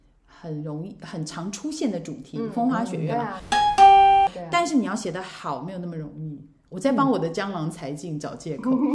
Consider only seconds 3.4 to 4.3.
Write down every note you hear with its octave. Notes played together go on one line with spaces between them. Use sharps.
G#5
G4